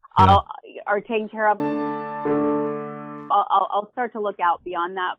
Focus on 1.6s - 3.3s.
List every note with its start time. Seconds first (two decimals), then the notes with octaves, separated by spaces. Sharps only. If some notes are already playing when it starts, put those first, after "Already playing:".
Already playing: D3 A3 D4 A5
2.25 D3 A3 D4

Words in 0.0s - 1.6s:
I'll, are taken care of.